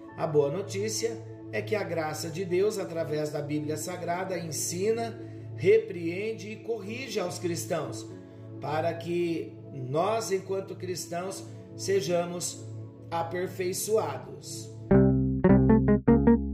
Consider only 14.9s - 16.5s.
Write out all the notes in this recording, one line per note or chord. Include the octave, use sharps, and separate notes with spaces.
C2 C3 G3
F#3
C2 C3 G3
A3
G#3
C#2 C#3 A#3
A#3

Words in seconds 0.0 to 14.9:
A boa notícia é que a graça de Deus, através da Bíblia Sagrada, ensina, repreende e corrige aos cristãos, para que nós, enquanto cristãos, sejamos aperfeiçoados.